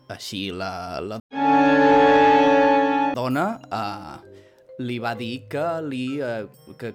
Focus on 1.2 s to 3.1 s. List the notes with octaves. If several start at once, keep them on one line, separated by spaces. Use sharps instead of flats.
D3 C#4 G#5 A5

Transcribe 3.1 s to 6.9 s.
dona uh, li va dir que, li, uh, que,